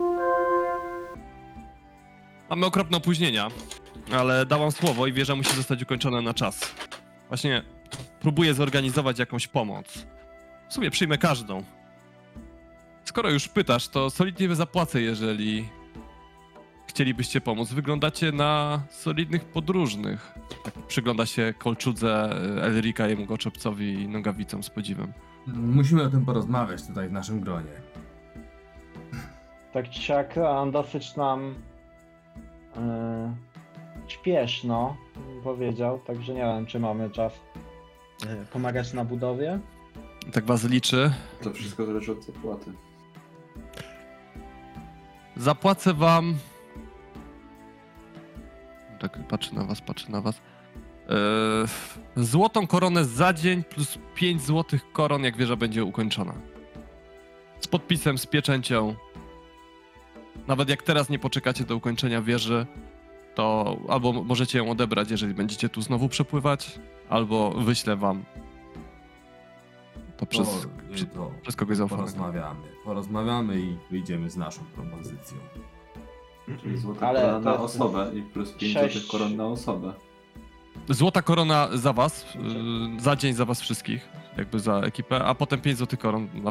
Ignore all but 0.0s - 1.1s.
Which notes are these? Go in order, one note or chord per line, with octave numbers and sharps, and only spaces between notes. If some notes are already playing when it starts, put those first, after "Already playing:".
Already playing: F4
C5
F4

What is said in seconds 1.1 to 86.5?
Mamy okropne opóźnienia, ale dałam słowo i wieża musi zostać ukończona na czas. Właśnie próbuję zorganizować jakąś pomoc. W sumie przyjmę każdą. Skoro już pytasz, to solidnie zapłacę, jeżeli chcielibyście pomóc. Wyglądacie na solidnych podróżnych. Tak przygląda się kolczudze e, Elrika, jemu goczopcowi i nogawicom z podziwem. Musimy o tym porozmawiać tutaj w naszym gronie. Tak czy siak, dosyć nam e, śpieszno powiedział, także nie wiem, czy mamy czas pomagać na budowie. Tak was liczy. To wszystko zależy od zapłaty. Zapłacę wam. Tak, patrzę na was, patrzę na was. Eee, złotą koronę za dzień plus 5 złotych koron, jak wieża będzie ukończona. Z podpisem, z pieczęcią. Nawet jak teraz nie poczekacie do ukończenia wieży, to albo możecie ją odebrać, jeżeli będziecie tu znowu przepływać, albo wyślę wam to przez, to, przy- to przez kogoś zaufanego. porozmawiamy. Porozmawiamy i wyjdziemy z naszą propozycją. Czyli złota Ale korona na osobę i plus 5 sześć- złotych koron na osobę. Złota korona za was, yy, za dzień za was wszystkich, jakby za ekipę, a potem 5 złotych koron dla